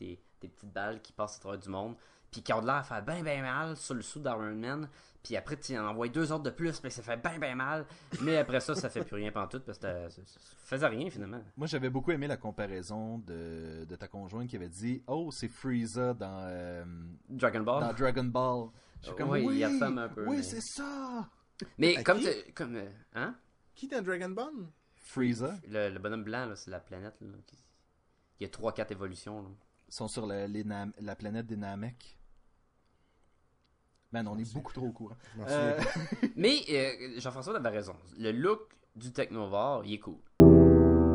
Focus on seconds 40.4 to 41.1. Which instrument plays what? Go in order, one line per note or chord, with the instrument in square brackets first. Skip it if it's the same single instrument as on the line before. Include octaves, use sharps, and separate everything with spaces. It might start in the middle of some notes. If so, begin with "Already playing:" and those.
Already playing: [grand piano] E2 C3 E3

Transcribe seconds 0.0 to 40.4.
tes, tes petites balles qui passent à travers du monde, puis qui ont de l'air à faire ben ben mal sur le sous d'Iron Man, puis après tu en envoies deux autres de plus, puis ça fait ben ben mal, mais après ça ça fait plus rien pantoute parce que ça, faisait rien finalement. Moi, j'avais beaucoup aimé la comparaison de, de ta conjointe qui avait dit, oh, c'est Frieza dans, euh, Dragon Ball. dans Dragon Ball. Je suis comme, Oui, oui, il ressemble un peu, Oui, mais- c'est ça. Mais À comme tu- comme euh, hein? Qui dans Dragon Ball? Frieza. le, le bonhomme blanc là, c'est la planète là. qui- Il y a trois quatre évolutions là. Ils sont sur la, les Nam- la planète des Namek. Man, on est beaucoup trop au courant. M'en Euh, souviens. Mais euh, Jean-François avait raison. Le look du Technovore, il est cool.